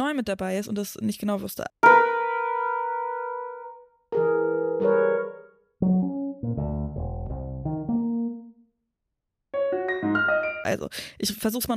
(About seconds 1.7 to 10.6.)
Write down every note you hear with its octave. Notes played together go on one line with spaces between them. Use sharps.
A#4 B4
E3 G#4 A#4
G3 G#4 A#4 B4 C#5
F#3
C#4
A#2
D2
E1
C2
D#3
A#3
C#5
F#4
A#6
G#2
F6
D#5
D7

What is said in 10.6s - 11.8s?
Also, ich versuche es mal